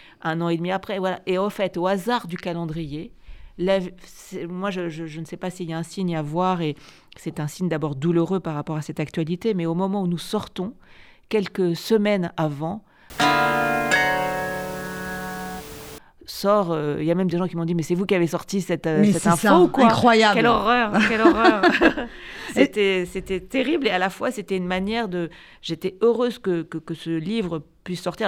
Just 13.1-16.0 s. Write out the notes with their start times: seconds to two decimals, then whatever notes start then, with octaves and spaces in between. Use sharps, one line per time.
13.20 D3 A#3 B3 E4 F4
13.91 F#3 C5 C#5 F#5 A#5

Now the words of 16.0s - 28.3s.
sort. Euh, il y a même des gens qui m'ont dit mais c'est vous qui avez sorti cette, euh, cette info quoi? Incroyable. Quelle horreur, quelle horreur. c'était c'était terrible et à la fois c'était une manière de. J'étais heureuse que, que, que, ce livre puisse sortir.